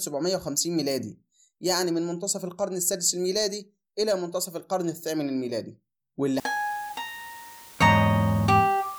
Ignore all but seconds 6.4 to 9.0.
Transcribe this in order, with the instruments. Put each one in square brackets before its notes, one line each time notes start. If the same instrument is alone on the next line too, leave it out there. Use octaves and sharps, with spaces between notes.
[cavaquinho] G#5
A#5
[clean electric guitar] E2 G#2 [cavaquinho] C#5 D#5 A#5
[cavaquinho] G4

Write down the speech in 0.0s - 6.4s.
750 ميلادي يعني من منتصف القرن السادس الميلادي إلى منتصف القرن الثامن الميلادي. واللي